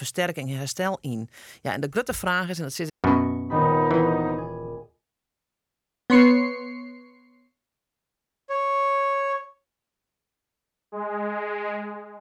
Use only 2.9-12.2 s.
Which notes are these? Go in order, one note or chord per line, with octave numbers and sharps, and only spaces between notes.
F#2 B2 C#6
D#1 C3 B3 D#4 B5
E3
G#4
B3 C#5 C6 C7 C#7
C#5
G#3